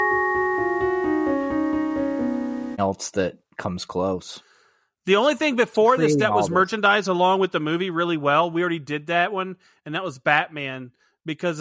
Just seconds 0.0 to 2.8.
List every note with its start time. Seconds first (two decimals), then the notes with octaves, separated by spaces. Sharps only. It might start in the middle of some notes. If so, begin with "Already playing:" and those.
Already playing: F#4 G#4 G#5 C#6 A#6
0.11 F#4
0.35 F#4
0.58 F4
0.81 F#4
1.04 D#4
1.26 C#4
1.50 D#4
1.73 D#4
1.96 C#4
2.19 B3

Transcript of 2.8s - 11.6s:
else that comes close. The only thing before this that was merchandised along with the movie really well, we already did that one, and that was Batman because